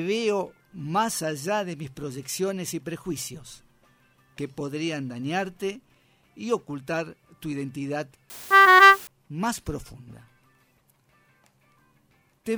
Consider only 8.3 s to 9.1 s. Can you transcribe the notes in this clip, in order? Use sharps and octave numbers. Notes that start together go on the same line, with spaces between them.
G4
F#4
G4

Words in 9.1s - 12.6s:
más profunda. Te